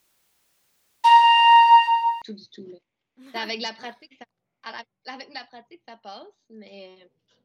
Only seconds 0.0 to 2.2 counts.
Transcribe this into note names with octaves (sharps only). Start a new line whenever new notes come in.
A#5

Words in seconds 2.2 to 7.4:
tout, du tout. Là. C'est Avec la pratique, ça, avec la pratique, ça passe, mais